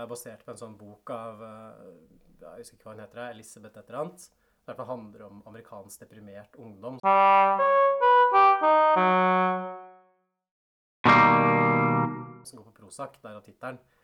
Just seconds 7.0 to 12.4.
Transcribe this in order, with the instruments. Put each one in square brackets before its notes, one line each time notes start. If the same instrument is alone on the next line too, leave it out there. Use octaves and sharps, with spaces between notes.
[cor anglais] G3
C#5
B4
G4
D#4
F#3
[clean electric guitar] B2 D#3 G3 A#3